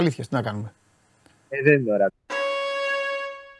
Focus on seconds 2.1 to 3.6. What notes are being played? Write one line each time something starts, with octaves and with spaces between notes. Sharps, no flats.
C#5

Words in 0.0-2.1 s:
αλήθεια. Τι να κάνουμε; Ε, δεν είναι ωραία